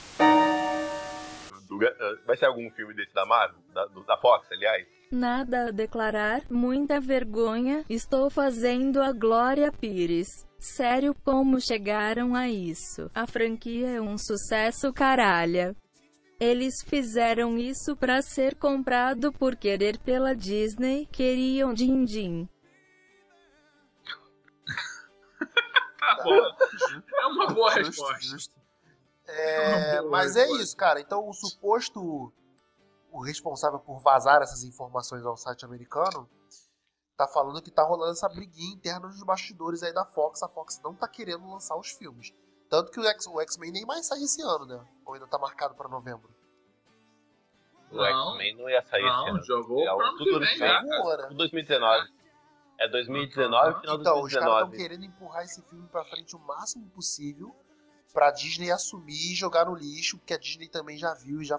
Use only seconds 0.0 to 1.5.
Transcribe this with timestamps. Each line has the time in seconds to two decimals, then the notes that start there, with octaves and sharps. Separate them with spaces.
0.19 D#4 D5 F#5 A#5